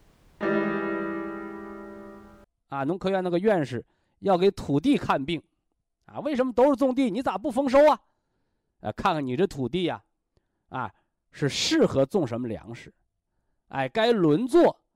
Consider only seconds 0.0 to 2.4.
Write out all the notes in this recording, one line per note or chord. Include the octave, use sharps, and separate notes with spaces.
E3 G3 G#3